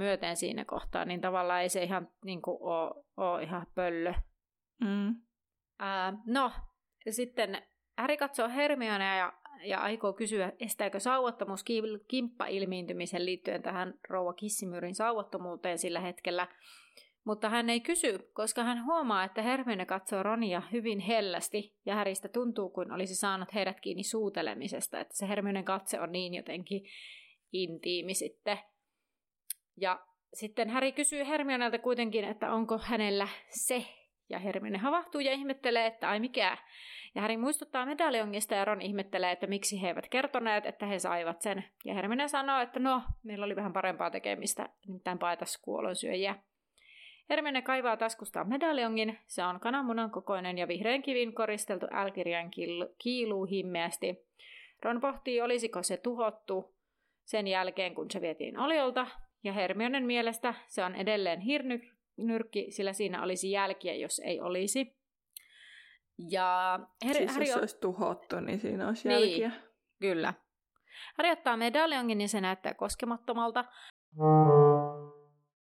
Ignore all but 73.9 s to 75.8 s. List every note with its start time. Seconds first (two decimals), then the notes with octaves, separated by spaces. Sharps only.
74.15 D#3
74.44 D3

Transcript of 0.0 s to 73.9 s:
myöten siinä kohtaa, niin tavallaan ei se ihan niin kuin, ole, ole ihan pöllö. Mm. Ää, no, sitten Harry katsoo Hermionea ja, ja aikoo kysyä, estääkö sauvattomuus kimppa-ilmiintymisen liittyen tähän rouva Kissimyrin sauvattomuuteen sillä hetkellä. Mutta hän ei kysy, koska hän huomaa, että Hermione katsoo Ronia hyvin hellästi ja Häristä tuntuu, kuin olisi saanut heidät kiinni suutelemisesta, että se Hermionen katse on niin jotenkin intiimi sitten. Ja sitten Häri kysyy Hermionelta kuitenkin, että onko hänellä se, ja Hermione havahtuu ja ihmettelee, että ai mikä. Ja Häri muistuttaa medaljongista ja Ron ihmettelee, että miksi he eivät kertoneet, että he saivat sen. Ja Hermione sanoo, että no, meillä oli vähän parempaa tekemistä, nimittäin paeta kuolonsyöjiä. Hermione kaivaa taskustaan medaljongin. Se on kananmunan kokoinen ja vihreän kivin koristeltu älkirjan kiiluu himmeästi. Ron pohtii, olisiko se tuhottu sen jälkeen, kun se vietiin oliolta. Ja Hermionen mielestä se on edelleen hirnyrkki, sillä siinä olisi jälkiä, jos ei olisi. Ja Her- siis jos se olisi tuhottu, niin siinä olisi niin, jälkiä. Kyllä. Harry ottaa medaljongin, niin se näyttää koskemattomalta